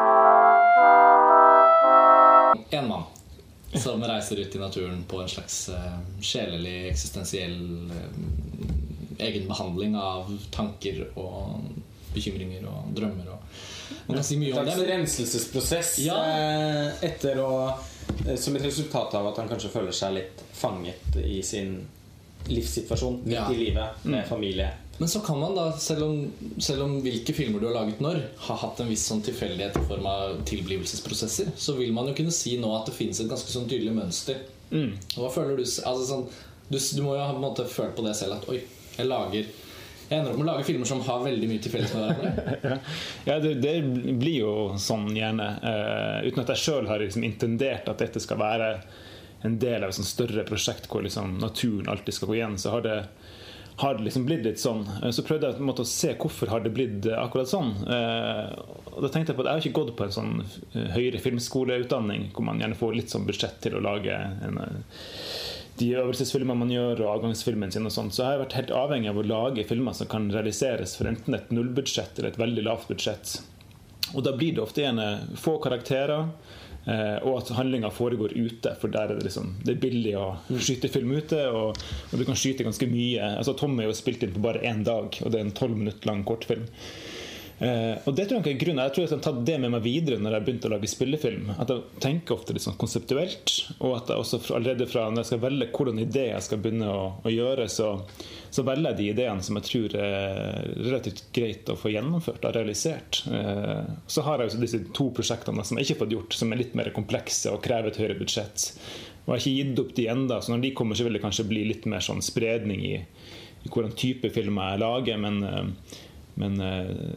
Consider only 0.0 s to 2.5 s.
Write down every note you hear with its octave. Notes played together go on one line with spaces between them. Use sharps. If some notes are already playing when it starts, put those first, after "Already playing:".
Already playing: A3 C4 E4 G4
F5
B3 D#4 G4
E5
C4 D#4 F#4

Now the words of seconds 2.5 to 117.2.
om én mann som reiser ut i naturen på en slags eh, sjelelig, eksistensiell eh, egenbehandling av tanker og bekymringer og drømmer. Og man kan si mye om det. slags Men, renselsesprosess Ja. eh, etter å Som et resultat av at han kanskje føler seg litt fanget i sin livssituasjon midt Ja. i livet med familie. men så kan man da, selv om, selv om hvilke filmer du har laget når, har hatt en viss sånn tilfeldighet i form av tilblivelsesprosesser, så vil man jo kunne si nå at det finnes et ganske sånn tydelig mønster. Hva føler du altså sånn, du, du må jo ha på en måte følt på det selv at oi, jeg lager jeg ender opp med å lage filmer som har veldig mye til felles med hverandre. Ja, det, det blir jo sånn gjerne. uh, uten at jeg sjøl har liksom intendert at dette skal være en del av et sånt større prosjekt hvor liksom naturen alltid skal gå igjen, så har det, har det liksom blitt litt sånn. Eh, Så prøvde jeg på en måte å se hvorfor har det blitt eh, akkurat sånn. Eh, og da tenkte Jeg på at jeg har ikke gått på en sånn høyere filmskoleutdanning hvor man gjerne får litt sånn budsjett til å lage en, de øvelsesfilmene man gjør, og avgangsfilmen sin og sånt. Så jeg har vært helt avhengig av å lage filmer som kan realiseres for enten et nullbudsjett eller et veldig lavt budsjett. Og da blir det ofte gjerne få karakterer, og at handlinga foregår ute. For der er det liksom Det er billig å skyte film ute, og, og du kan skyte ganske mye. Altså Tom er jo spilt inn på bare én dag, og det er en tolv minutter lang kortfilm. Eh, og det tror Jeg er grunnen Jeg tror jeg har tatt det med meg videre når jeg begynte å lage spillefilm. At Jeg tenker ofte litt sånn konseptuelt, og at jeg også allerede fra når jeg skal velge hvordan idé jeg skal begynne å, å gjøre, så, så, velger jeg de ideene som jeg tror er relativt greit å få gjennomført og realisert. Eh, så har jeg disse to prosjektene som jeg ikke har fått gjort, som er litt mer komplekse og krever et høyere budsjett. Og jeg har ikke gitt opp de enda, så når de kommer, så vil det kanskje bli litt mer sånn spredning i, i hvordan type filmer jeg lager. men eh, men